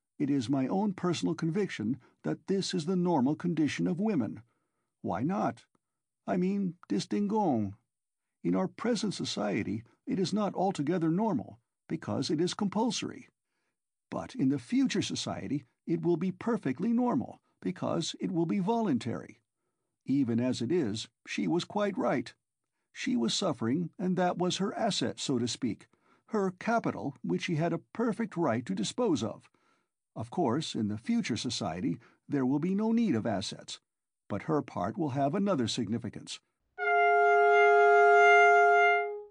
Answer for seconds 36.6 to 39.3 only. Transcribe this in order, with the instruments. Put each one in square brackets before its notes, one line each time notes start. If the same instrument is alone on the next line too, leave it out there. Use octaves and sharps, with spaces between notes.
[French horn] G#4 [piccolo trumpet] F5